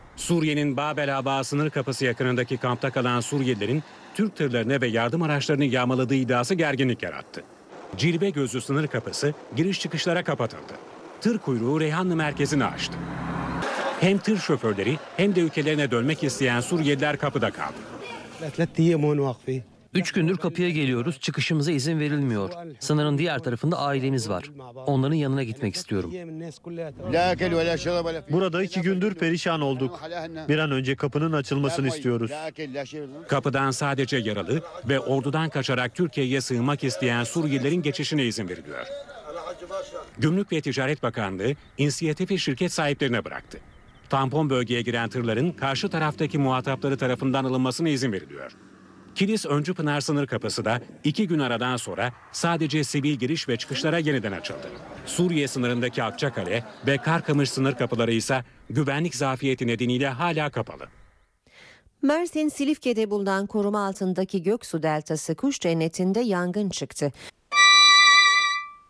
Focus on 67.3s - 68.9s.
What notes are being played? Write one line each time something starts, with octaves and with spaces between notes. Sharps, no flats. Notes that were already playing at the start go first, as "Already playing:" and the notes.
D6 B6